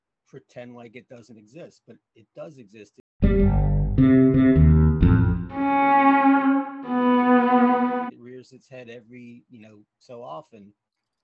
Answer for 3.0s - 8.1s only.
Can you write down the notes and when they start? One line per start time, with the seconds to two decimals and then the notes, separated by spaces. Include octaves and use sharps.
3.22 F1 G3
3.39 G1
3.98 C3
4.34 C3
4.56 D#2
5.01 A1 F2
5.55 C#4
6.88 B3